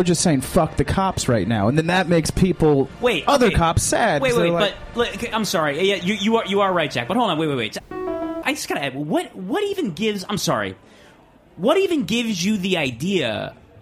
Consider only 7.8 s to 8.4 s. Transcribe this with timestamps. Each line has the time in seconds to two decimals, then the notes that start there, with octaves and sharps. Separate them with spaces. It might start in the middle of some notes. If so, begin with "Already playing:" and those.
7.91 F#4
8.07 E4
8.22 E4